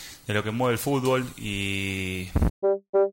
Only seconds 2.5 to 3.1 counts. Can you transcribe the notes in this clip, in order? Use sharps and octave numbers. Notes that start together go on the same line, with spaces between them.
G3
G3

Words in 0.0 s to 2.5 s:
de lo que mueve el fútbol y